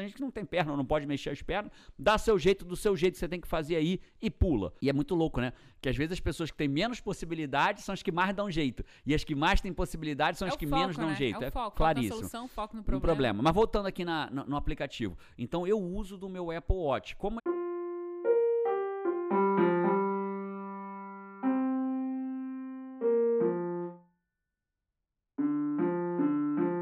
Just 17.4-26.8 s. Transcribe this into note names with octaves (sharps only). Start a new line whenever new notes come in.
F4
A#4
G4
F4
G3
F3
G3
C4
A#3
F3
D3
F3
D3
F3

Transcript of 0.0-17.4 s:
a gente que não tem perna, não pode mexer as pernas. Dá seu jeito, do seu jeito você tem que fazer aí e pula. E é muito louco, né? Que às vezes as pessoas que têm menos possibilidades são as que mais dão jeito. E as que mais têm possibilidades são É as que foco, menos dão né? jeito. É o foco, foco na claríssimo. solução, foco no problema. problema. Mas voltando aqui na- no, no aplicativo. Então eu uso do meu Apple Watch. Como